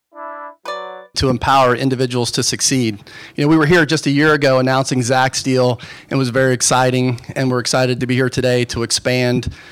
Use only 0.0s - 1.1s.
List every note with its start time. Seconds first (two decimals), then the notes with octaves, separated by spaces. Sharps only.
0.14 D4 E4
0.65 F#3 B4 D5